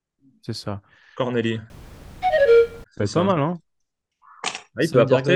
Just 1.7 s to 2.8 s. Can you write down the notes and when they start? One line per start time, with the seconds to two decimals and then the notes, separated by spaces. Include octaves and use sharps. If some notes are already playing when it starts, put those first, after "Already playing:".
2.23 F#5
2.31 D#5
2.39 C#5
2.47 A#4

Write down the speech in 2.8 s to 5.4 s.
C'est pas mal, hein? Ah, il Ça peut apporter.